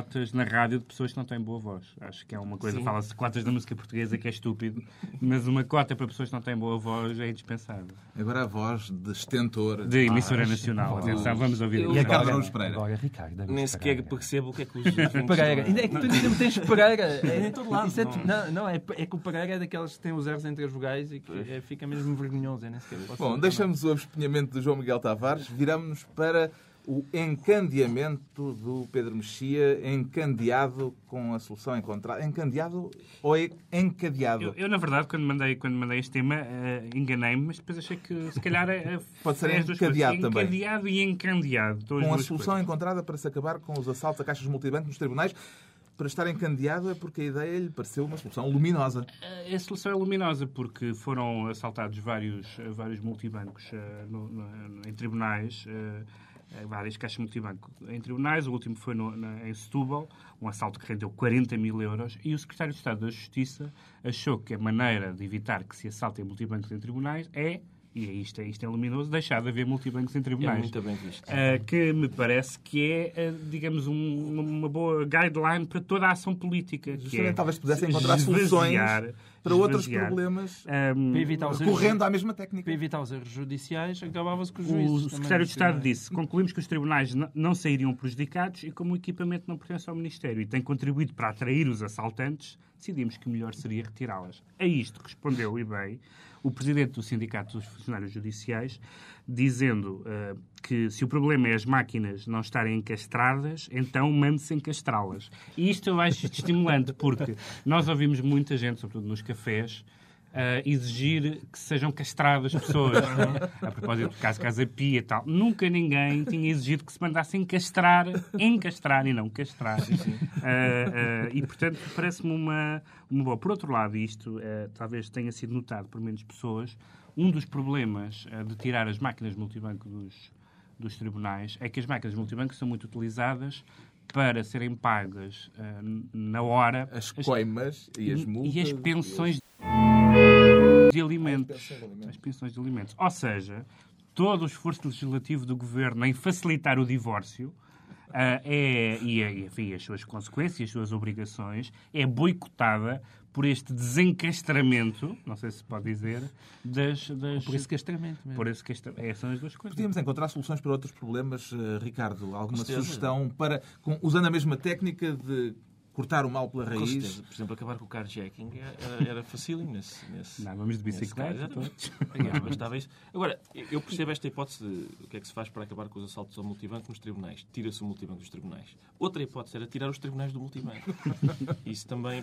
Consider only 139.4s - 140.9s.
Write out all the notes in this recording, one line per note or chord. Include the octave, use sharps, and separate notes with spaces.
E2 B2 A3 A4
G#4 B4
D3 B4